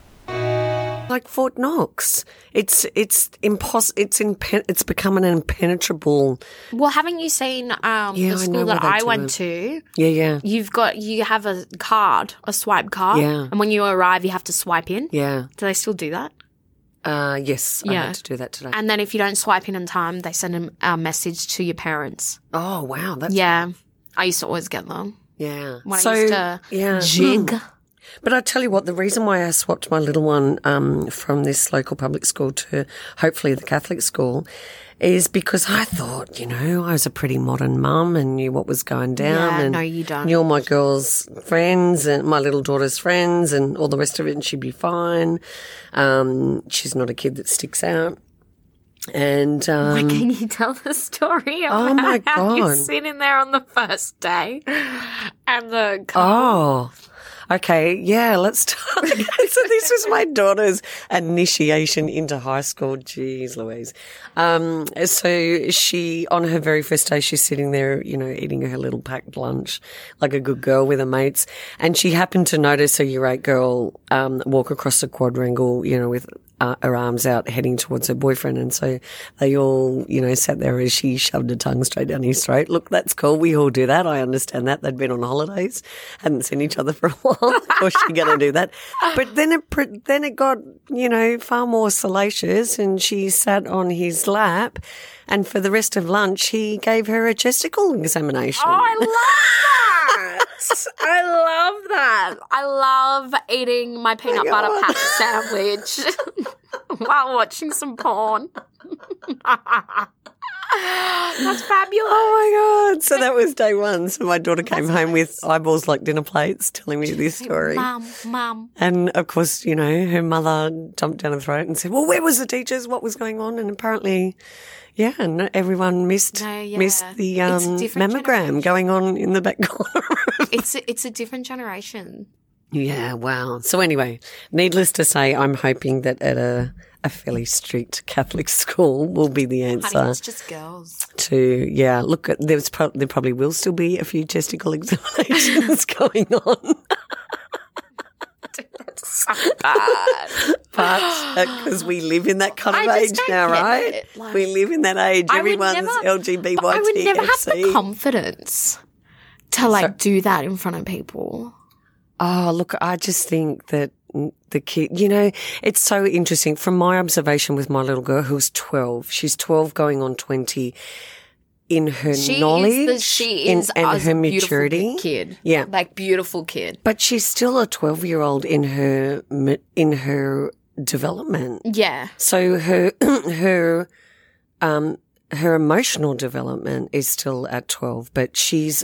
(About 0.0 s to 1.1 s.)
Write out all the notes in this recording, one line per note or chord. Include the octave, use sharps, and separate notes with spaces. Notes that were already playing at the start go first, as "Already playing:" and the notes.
A#2 D#4 E4 F#4 D#5 G#5